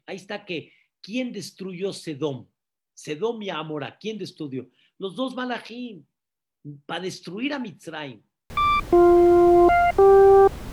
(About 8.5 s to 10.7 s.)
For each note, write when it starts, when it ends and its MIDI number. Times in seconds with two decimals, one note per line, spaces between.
8.57 8.79 86
8.93 9.68 65
9.69 9.90 77
9.98 10.47 67